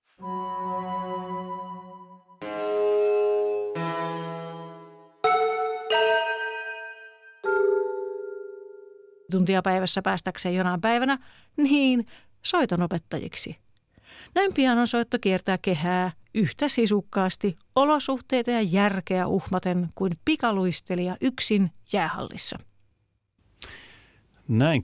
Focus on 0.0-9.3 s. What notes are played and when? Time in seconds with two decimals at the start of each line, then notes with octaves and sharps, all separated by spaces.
0.22 F#3 B5
2.42 G#2
3.75 E3
5.24 A4 F#5 E6 C#7
5.90 A4 E5 A#5 G6 D#7
7.44 G4 G#4 B4 A5 F6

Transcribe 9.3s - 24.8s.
tuntia päivässä päästäkseen jonain päivänä, niin soitonopettajiksi. Näin pianon soitto kiertää kehää yhtä sisukkaasti olosuhteita ja järkeä uhmaten kuin pikaluistelija yksin jäähallissa. Näin